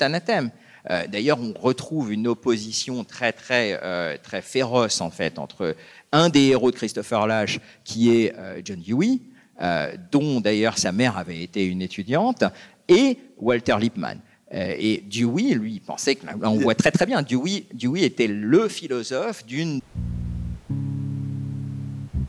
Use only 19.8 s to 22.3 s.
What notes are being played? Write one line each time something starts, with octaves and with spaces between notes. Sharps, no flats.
D#1 A#1
G#2 C#3
E1 C#2 C3 G3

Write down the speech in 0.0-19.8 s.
anathème. Euh, D'ailleurs, on retrouve une opposition très, très, euh, très féroce en fait entre un des héros de Christopher Lash, qui est euh, John Dewey, dont d'ailleurs sa mère avait été une étudiante, et Walter Lippmann. Et Dewey, lui, pensait que, là, on voit très très bien, Dewey, Dewey était le philosophe d'une